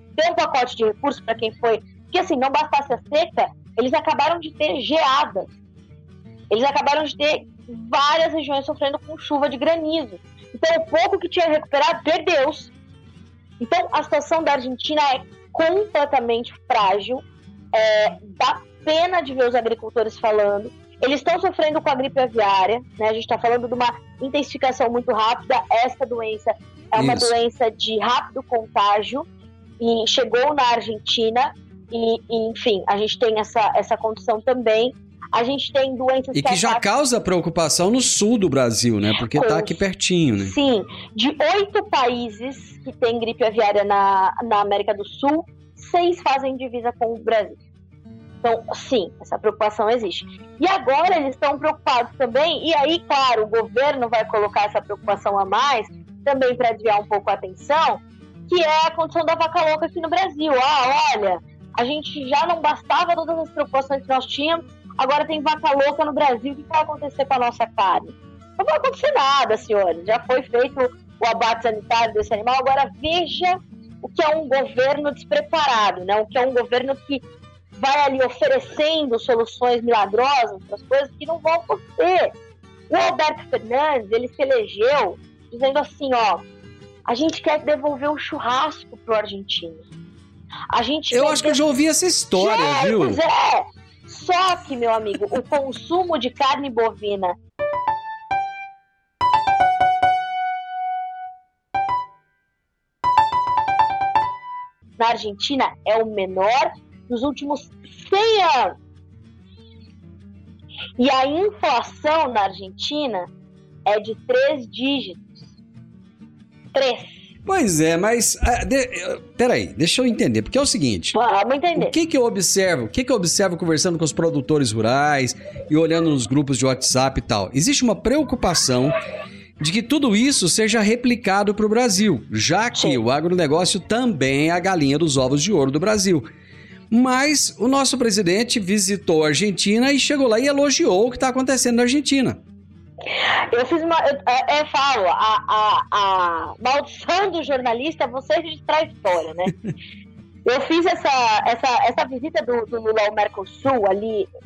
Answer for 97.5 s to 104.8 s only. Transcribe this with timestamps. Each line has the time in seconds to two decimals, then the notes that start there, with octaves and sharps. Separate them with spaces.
97.59 D5
97.73 B5
97.88 A5
98.31 G5
99.21 B5
99.33 A5
99.47 G5
99.60 F#5
99.80 F#5
100.03 F#5
101.74 G5
101.89 B5
103.04 B5
103.18 A5
103.32 B5
103.47 B5
103.57 A5
103.68 G5
103.79 A5
103.90 G5
104.01 G5
104.15 A5
104.22 B5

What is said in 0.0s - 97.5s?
Ter um pacote de recursos para quem foi. Porque, assim, não bastasse a seca, eles acabaram de ter geadas eles acabaram de ter várias regiões sofrendo com chuva de granizo. Então, o pouco que tinha recuperado, perdeu-se. Então, a situação da Argentina é completamente frágil. É, dá pena de ver os agricultores falando. Eles estão sofrendo com a gripe aviária, né? A gente está falando de uma intensificação muito rápida. Essa doença é uma Isso. doença de rápido contágio e chegou na Argentina. E, e, enfim, a gente tem essa, essa condição também. A gente tem doenças e que, já causa preocupação no sul do Brasil, né? Porque está aqui pertinho, né? Sim, de oito países que tem gripe aviária na, na América do Sul, seis fazem divisa com o Brasil. Então, sim, essa preocupação existe. E agora eles estão preocupados também, e aí, claro, o governo vai colocar essa preocupação a mais, também para desviar um pouco a atenção, que é a condição da vaca louca aqui no Brasil. Ah, olha, a gente já não bastava todas as preocupações que nós tínhamos, Agora tem vaca louca no Brasil, o que vai acontecer com a nossa carne? Não vai acontecer nada, senhores. Já foi feito o abate sanitário desse animal. Agora veja o que é um governo despreparado, né? O que é um governo que vai ali oferecendo soluções milagrosas para as coisas que não vão acontecer. O Alberto Fernandes, ele se elegeu dizendo assim, ó, a gente quer devolver o churrasco pro argentino. A gente Eu acho que eu já ouvi essa história, é, viu? Pois é. Só que, meu amigo, o consumo de carne bovina